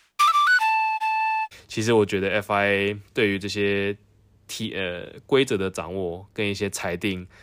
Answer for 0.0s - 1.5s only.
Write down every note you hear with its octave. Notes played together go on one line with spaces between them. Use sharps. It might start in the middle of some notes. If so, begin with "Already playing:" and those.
D6
E6
D6
F#6
A5
A5